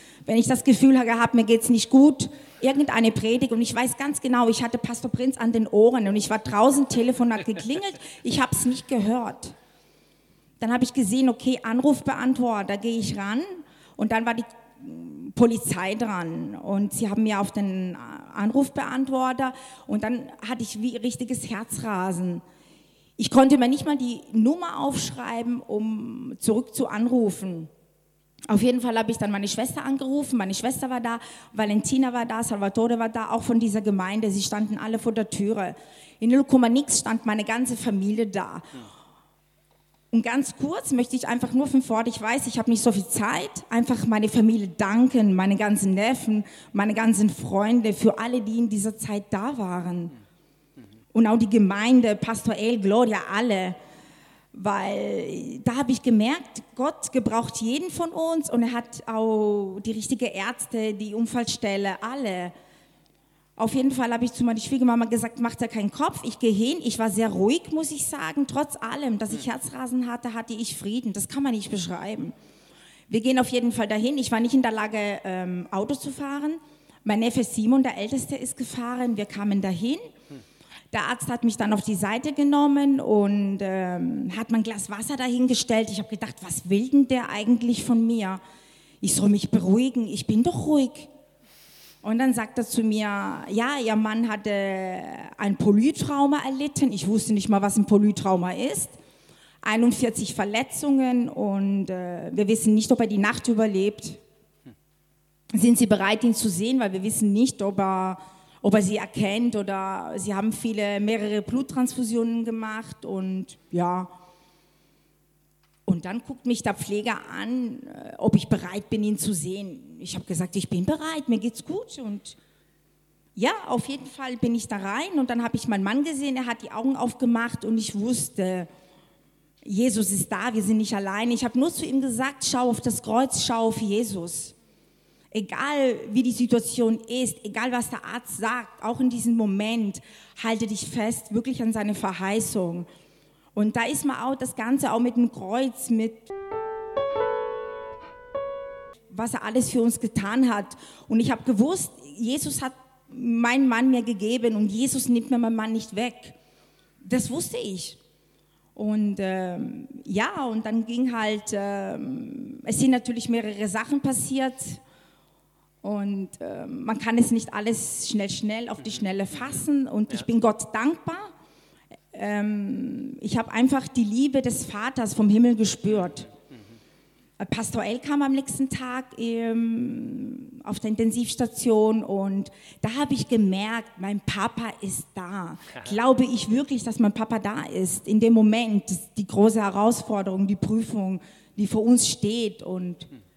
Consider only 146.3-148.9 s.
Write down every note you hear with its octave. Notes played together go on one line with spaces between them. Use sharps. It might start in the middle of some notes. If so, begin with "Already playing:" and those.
Already playing: G4
A4
C#5
A4
B4
C#5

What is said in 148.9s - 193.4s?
was er alles für uns getan hat. Und ich habe gewusst, Jesus hat meinen Mann mir gegeben und Jesus nimmt mir meinen Mann nicht weg. Das wusste ich. Und ähm, ja, und dann ging halt, ähm, es sind natürlich mehrere Sachen passiert und ähm, man kann es nicht alles schnell, schnell auf die Schnelle fassen und ich bin Gott dankbar. Ähm, ich habe einfach die Liebe des Vaters vom Himmel gespürt. Äh, Pastor L kam am nächsten Tag ähm, auf der Intensivstation und da habe ich gemerkt, mein Papa ist da. Glaube ich wirklich, dass mein Papa da ist? In dem Moment, die große Herausforderung, die Prüfung, die vor uns steht und